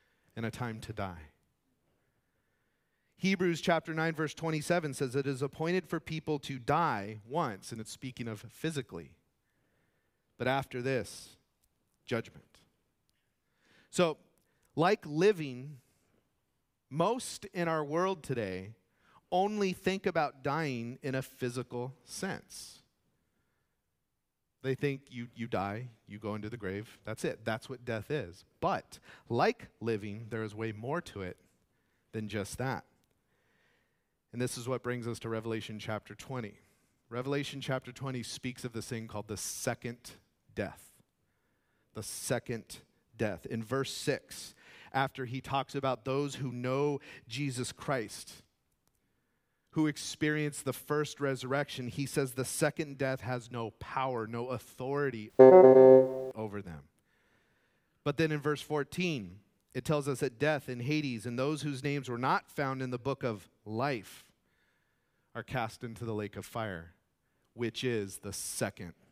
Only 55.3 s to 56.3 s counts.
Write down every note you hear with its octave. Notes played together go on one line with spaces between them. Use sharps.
C3
F#3
C3
C3